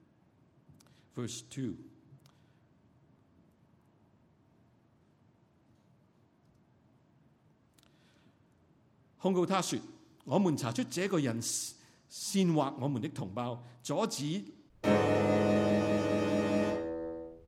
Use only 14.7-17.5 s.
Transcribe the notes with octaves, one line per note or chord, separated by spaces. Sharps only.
E2 G#2 D3 F#3 G#3 D4 D#5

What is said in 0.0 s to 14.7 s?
Verse two。控告他说：我们查出这个人煽惑我们的同胞，阻止